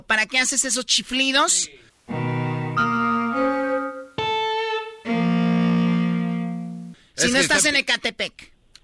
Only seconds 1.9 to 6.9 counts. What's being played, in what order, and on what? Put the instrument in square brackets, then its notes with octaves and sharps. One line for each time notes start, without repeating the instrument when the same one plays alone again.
[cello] B2 D#3
[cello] A#3 [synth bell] D#6 F6
[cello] C#4 [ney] C5
[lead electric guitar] A4
[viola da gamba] F3 A#3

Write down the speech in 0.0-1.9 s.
¿Para qué haces esos chiflidos